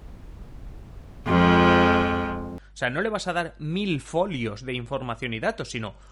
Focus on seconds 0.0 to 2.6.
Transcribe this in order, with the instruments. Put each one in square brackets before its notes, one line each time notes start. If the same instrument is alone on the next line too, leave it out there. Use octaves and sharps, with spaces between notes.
[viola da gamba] F2 F3 G#3